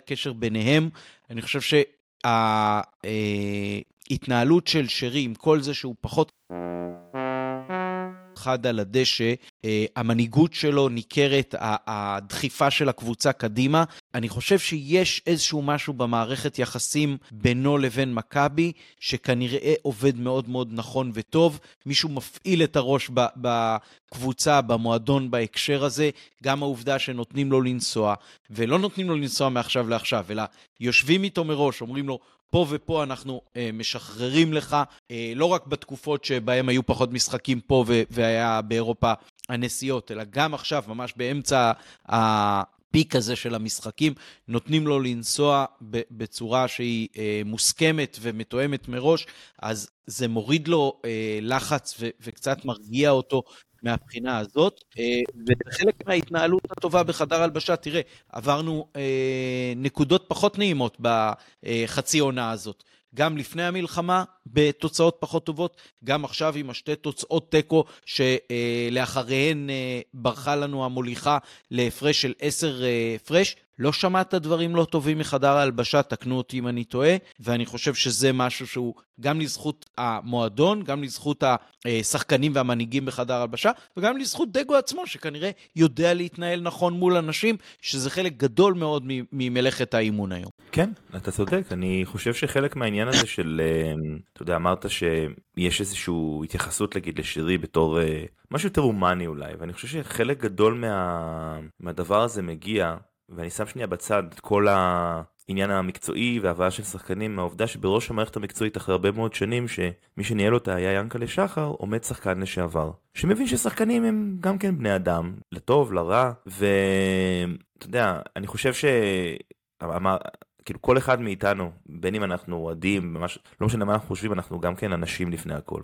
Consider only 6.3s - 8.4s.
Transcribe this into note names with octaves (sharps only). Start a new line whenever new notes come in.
F2
C3
F#3